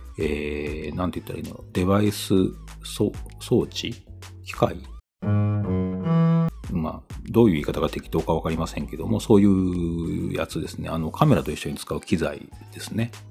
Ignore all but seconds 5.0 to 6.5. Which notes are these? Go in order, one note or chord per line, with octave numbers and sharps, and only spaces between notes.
G#2
F#2
E3